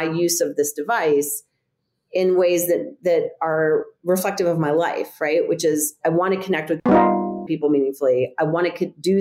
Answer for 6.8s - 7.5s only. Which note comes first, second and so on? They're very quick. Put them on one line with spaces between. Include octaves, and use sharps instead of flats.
B3 G3 D#4 F4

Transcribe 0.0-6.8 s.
use of this device in ways that that are reflective of my life, right? Which is I want to connect with